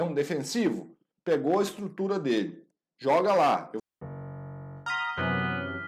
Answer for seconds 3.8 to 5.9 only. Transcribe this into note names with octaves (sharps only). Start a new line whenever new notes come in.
F#1
F#5 A#5 C6 D#6 F6 B6
F#2 C3 E3 F#3 B3 G#5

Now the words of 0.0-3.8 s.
um defensivo? Pegou a estrutura dele, joga lá. Eu